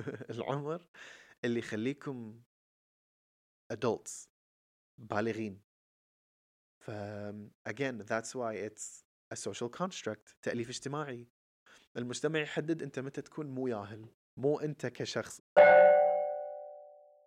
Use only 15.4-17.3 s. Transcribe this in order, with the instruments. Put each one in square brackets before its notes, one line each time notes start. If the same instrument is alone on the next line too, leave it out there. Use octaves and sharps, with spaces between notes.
[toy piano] C5 D5 F#5 G5